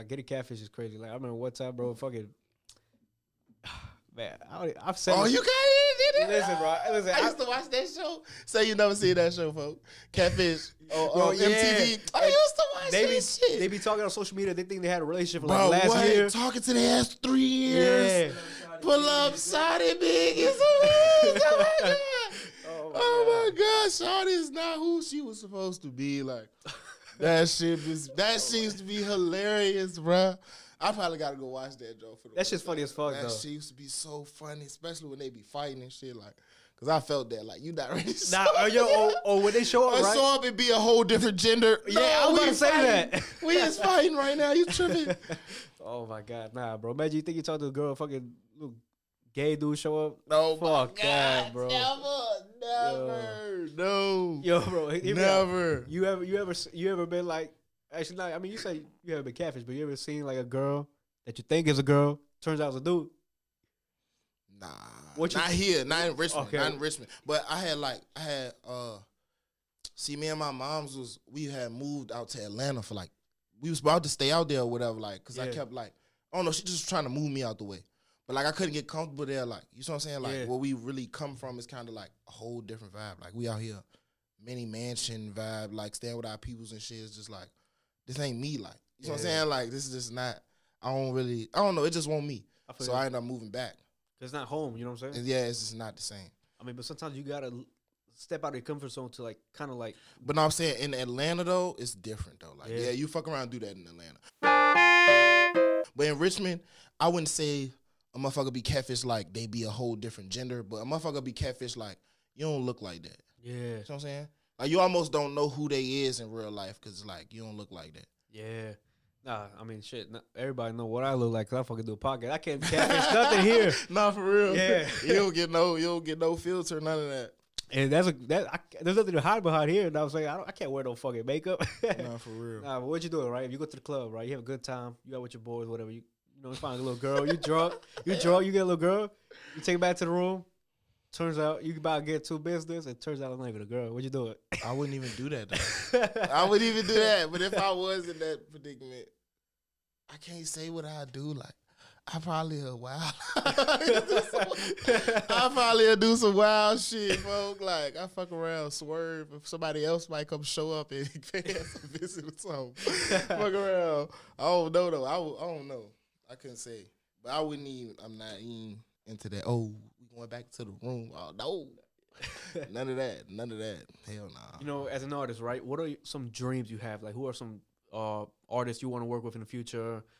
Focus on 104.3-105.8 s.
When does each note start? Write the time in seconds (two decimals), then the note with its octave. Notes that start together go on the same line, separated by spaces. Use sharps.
104.43 D4 A#4 C5 G#5
104.75 F4 G#5
105.07 G4 D5
105.54 E4 C5 D#5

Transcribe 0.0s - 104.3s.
Getting catfish is crazy. Like I remember one time, bro. Fucking man, I don't, I've said. Oh, this- you got it? Did it? Listen, bro. Listen, I I- used to watch that show. Say you never seen that show, folks. Catfish. Oh, Bro, on yeah. MTV. I used to watch they that be shit. they be talking on social media. They think they had a relationship for Bro, like last what? year. Talking to the ass three years. Yeah. Pull up, big is a Oh my god. Oh, my Oh my god, Shotty is not who she was supposed to be. Like that shit is that oh, seems to be hilarious, bruh. I probably gotta go watch that Joe for the That shit's first funny as fuck, That though. shit used to be so funny, especially when they be fighting and shit. Like, cause I felt that. Like, you not ready. To Nah, oh, yo, oh, oh, when they show up, I right? saw it be a whole different gender. Yeah, I was to say fighting. that. we is fighting right now. You tripping? Oh my god, nah, bro. Imagine you think you talk to a girl, fucking little gay dude show up. Oh, no, Fuck that, bro. Never, never, no, Yo, bro, hear me out. never. You ever, you ever, you ever been like, Actually, no. I mean, you say you haven't been catfish, but you ever seen like a girl that you think is a girl turns out it's a dude? Nah, What you- not here, not in Richmond, Okay. not in Richmond. But I had like I had uh, see, me and my mom's was we had moved out to Atlanta for like we was about to stay out there or whatever, like because I kept like I don't know, she just trying to move me out the way. But like I couldn't get comfortable there, like you know what I'm saying. Like Yeah. where we really come from is kind of like a whole different vibe. Like we out here, mini mansion vibe, like staying with our peoples and shit. It's just like this ain't me. Like you know what I'm saying. Like this is just not. I don't really. I don't know. It just won't me. I So you. I end up moving back. It's not home. You know what I'm saying? And yeah, it's just not the same. I mean, but sometimes you gotta step out of your comfort zone to like kind of like But no, I'm saying in Atlanta though, it's different though. Like, Yeah. yeah, you fuck around do that in Atlanta.